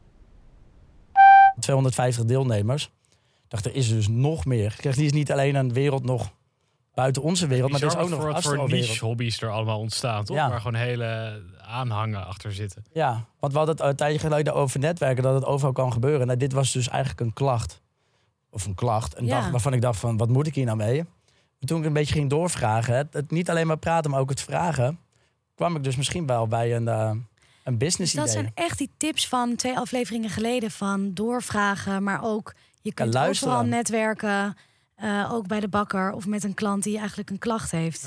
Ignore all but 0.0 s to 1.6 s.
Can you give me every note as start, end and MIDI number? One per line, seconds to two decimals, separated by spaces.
1.17 1.47 79